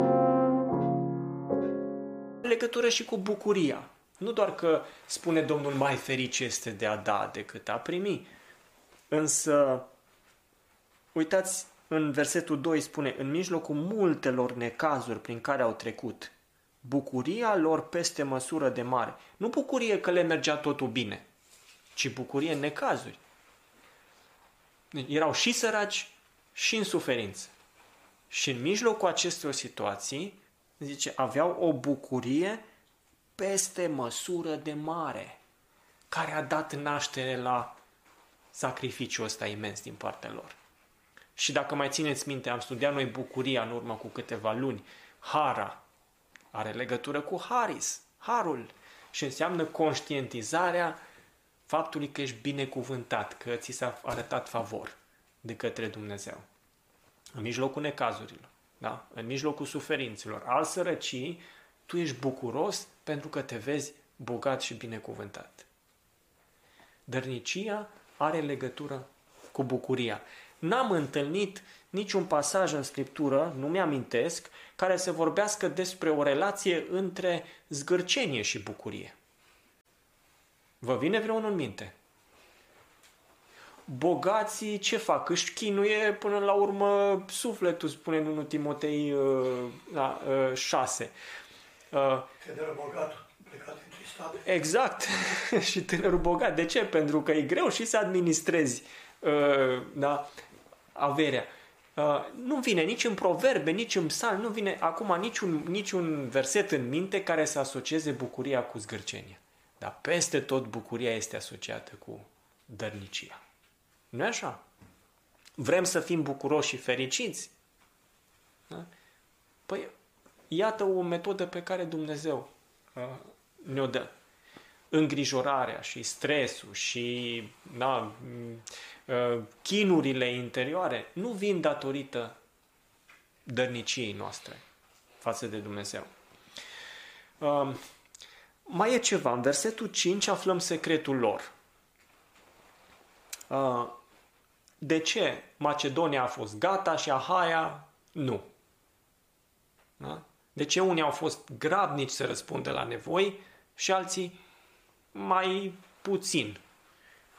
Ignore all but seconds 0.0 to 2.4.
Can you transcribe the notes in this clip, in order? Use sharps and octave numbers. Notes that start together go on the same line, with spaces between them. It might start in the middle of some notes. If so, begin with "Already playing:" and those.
Already playing: C#3 F#3 A#3 C4 F4
C#3 F3 A#3 F4
G#3 C#4 F#4 C5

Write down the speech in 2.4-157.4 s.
legătură și cu bucuria. Nu doar că spune Domnul mai ferice este de a da decât a primi, însă uitați în versetul 2 spune, în mijlocul multelor necazuri prin care au trecut, bucuria lor peste măsură de mare. Nu bucurie că le mergea totul bine, ci bucurie în necazuri. Erau și săraci și în suferință. Și în mijlocul acestor situații, zice, aveau o bucurie peste măsură de mare, care a dat naștere la sacrificiul ăsta imens din partea lor. Și dacă mai țineți minte, am studiat noi bucuria în urmă cu câteva luni. Hara are legătură cu Haris, Harul. Și înseamnă conștientizarea faptului că ești binecuvântat, că ți s-a arătat favor de către Dumnezeu. În mijlocul necazurilor, da? în mijlocul suferințelor, al sărăcii, tu ești bucuros pentru că te vezi bogat și binecuvântat. Dărnicia are legătură cu bucuria. N-am întâlnit niciun pasaj în Scriptură, nu mi-amintesc, care să vorbească despre o relație între zgârcenie și bucurie. Vă vine vreunul în minte? Bogații ce fac? Își chinuie până la urmă sufletul, spune în 1 Timotei uh, la, 6. Uh, uh bogat plecat Exact. și tânărul bogat. De ce? Pentru că e greu și să administrezi uh, da, averea. Uh, nu vine nici în proverbe, nici în psalm, nu vine acum niciun, niciun verset în minte care să asocieze bucuria cu zgârcenia. Dar peste tot bucuria este asociată cu dărnicia. Nu e așa? Vrem să fim bucuroși și fericiți? Da? Păi, iată o metodă pe care Dumnezeu uh, ne-o dă. Îngrijorarea și stresul și da, uh, chinurile interioare nu vin datorită dărniciei noastre față de Dumnezeu. Uh, mai e ceva. În versetul 5 aflăm secretul lor. Uh, de ce Macedonia a fost gata și Ahaia nu? Da? De ce unii au fost grabnici să răspundă la nevoi și alții mai puțin?